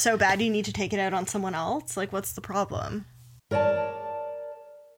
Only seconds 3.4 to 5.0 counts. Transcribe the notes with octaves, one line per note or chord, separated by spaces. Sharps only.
A#4 C#5 D5 G#5 A5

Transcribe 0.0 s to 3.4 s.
so bad you need to take it out on someone else? Like, what's the problem?